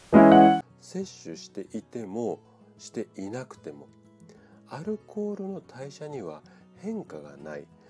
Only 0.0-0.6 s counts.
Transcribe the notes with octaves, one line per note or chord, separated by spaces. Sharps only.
E3 G#3 C#4 E4
F#5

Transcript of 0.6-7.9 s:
摂取していてもしていなくてもアルコールの代謝には変化がない